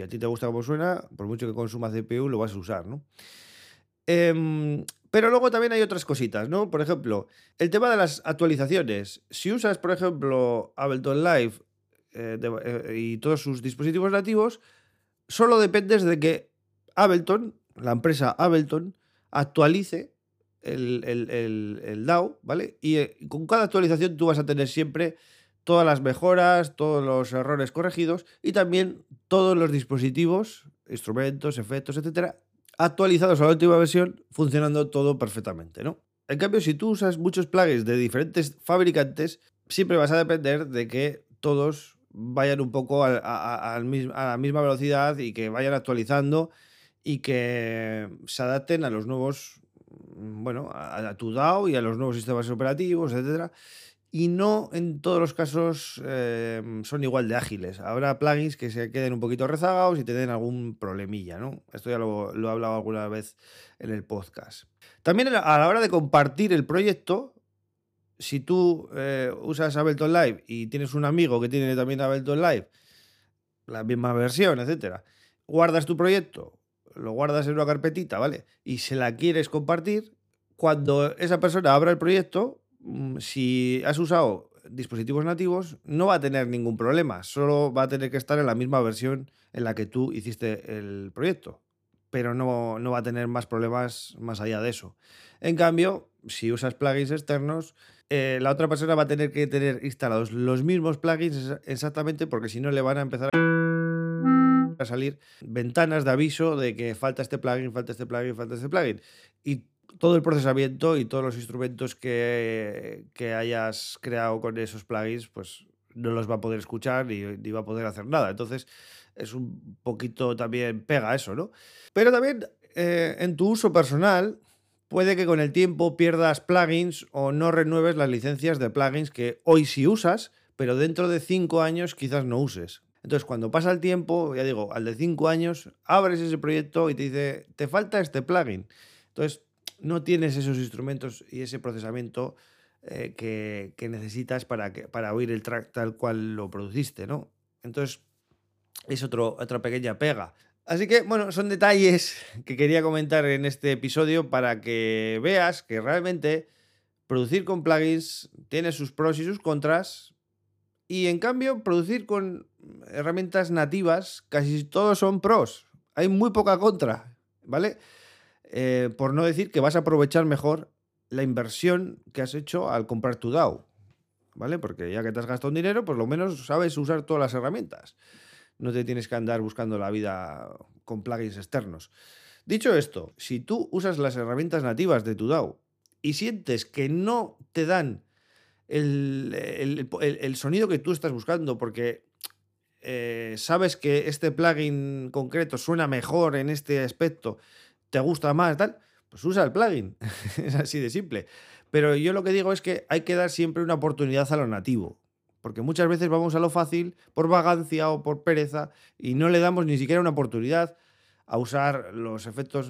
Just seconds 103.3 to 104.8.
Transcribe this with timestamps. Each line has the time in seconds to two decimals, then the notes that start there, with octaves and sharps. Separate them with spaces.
103.34 E3
104.21 C4